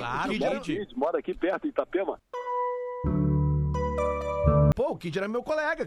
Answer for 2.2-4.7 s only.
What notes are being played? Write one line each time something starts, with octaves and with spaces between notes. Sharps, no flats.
B4 B5
D2 D3 F#3 A3
B4 B5
D5 D6
D5 D6
D2 D3 A3